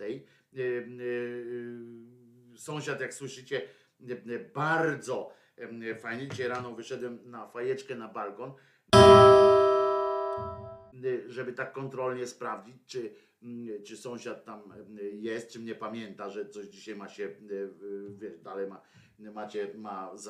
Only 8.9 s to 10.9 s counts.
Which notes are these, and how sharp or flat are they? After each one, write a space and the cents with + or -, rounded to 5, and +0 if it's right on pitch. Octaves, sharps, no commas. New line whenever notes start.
E4 +0 G4 +0 D#5 +0